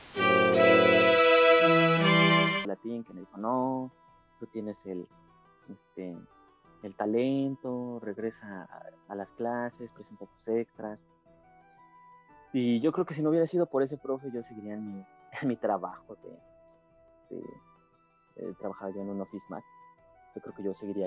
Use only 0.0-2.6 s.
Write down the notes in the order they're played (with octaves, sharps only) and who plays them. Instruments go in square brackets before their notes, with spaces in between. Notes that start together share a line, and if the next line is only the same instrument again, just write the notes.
[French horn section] F#2 A2 C5 [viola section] G4
[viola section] E4 B4 E5
[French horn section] E3
[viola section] G3 D5 C6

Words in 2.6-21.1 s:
latín, que me dijo, no, tú tienes el, este, el talento, regresa a, las clases, presenta tus extras. Y yo creo que si no hubiera sido por ese profe, yo seguiría en mi, mi trabajo de, de, yo en un Office Max. Yo creo que yo seguiría